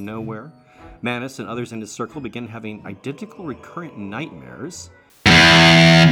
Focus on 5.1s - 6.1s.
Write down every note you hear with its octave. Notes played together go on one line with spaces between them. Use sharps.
E2 G#2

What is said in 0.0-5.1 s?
nowhere. Mannis and others in his circle begin having identical recurrent nightmares,